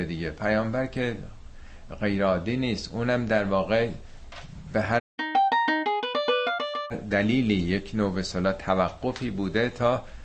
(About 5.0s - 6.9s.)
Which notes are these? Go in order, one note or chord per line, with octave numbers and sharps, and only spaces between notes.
D#4
G5
A#5
D#4
G#4
B4
D5
B4
F5
D5
D5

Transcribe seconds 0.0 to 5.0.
دیگه. پیامبر که غیرادی نیست. اونم در واقع به هر